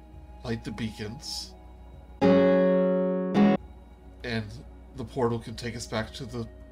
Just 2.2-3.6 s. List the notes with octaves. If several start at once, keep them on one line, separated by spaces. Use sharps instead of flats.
F#3 C#4 G#4
E3 G#3 C#4 F#4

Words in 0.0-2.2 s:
light the beacons,